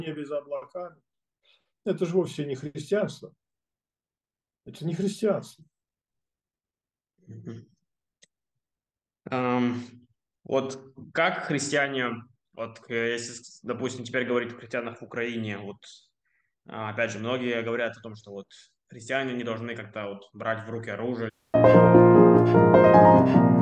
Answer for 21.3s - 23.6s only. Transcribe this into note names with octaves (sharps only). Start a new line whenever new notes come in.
A#1 D#5
C5
A#2 F3 A#4
A#4
A#1 F4
A#2 F3 G#4
A#1 F4
G#2 F3 A#4
A#1 C5
D#5
G#2 F3 G#5
A#5
C2
A#2 F3